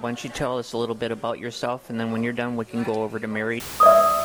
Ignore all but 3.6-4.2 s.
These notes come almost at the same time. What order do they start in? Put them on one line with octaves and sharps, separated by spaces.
D#6 D5 E5 E6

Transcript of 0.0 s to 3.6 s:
Why don't you tell us a little bit about yourself, and then when you're done, we can go over to Mary.